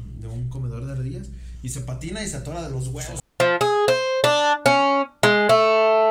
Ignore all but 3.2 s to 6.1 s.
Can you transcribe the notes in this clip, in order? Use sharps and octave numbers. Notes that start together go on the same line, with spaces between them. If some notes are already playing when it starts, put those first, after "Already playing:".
F3
G#4
C5
D4
C#4
G#3
A3